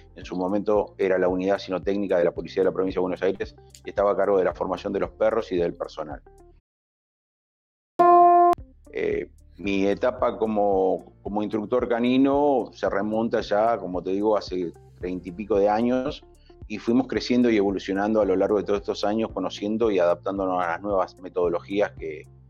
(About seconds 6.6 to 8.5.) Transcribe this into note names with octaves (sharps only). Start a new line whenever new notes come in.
F4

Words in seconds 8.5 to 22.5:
Eh, mi etapa como, como instructor canino se remonta ya, como te digo, hace treinta y pico de años y fuimos creciendo y evolucionando a lo largo de todos estos años, conociendo y adaptándonos a las nuevas metodologías que,